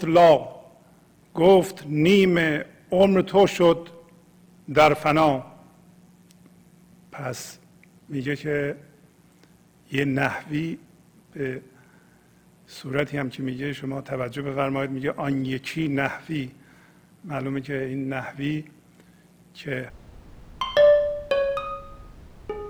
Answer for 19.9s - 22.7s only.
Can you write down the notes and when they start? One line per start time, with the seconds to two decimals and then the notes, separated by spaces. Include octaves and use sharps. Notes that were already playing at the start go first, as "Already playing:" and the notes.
20.61 C6
20.77 D5
21.31 C#5
21.57 D#6
22.49 G#4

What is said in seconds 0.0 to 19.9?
لا. گفت نیم عمر تو شد در فنا. پس میگه که یه نحوی به صورتی هم که میگه شما توجه بفرمایید میگه آن یکی نحوی. معلومه که این نحوی که